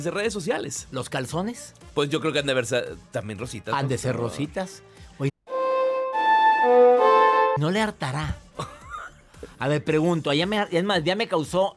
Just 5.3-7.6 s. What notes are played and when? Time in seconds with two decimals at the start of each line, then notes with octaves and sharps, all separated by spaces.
5.50 C5
6.15 A5
6.65 B3
6.99 A4 C5